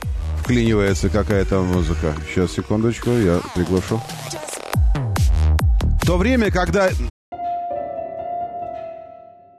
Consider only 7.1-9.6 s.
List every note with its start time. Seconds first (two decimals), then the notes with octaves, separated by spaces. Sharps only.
7.32 F5
7.70 D5
7.76 E5
7.97 E5
8.19 F5
8.41 F5
8.62 E5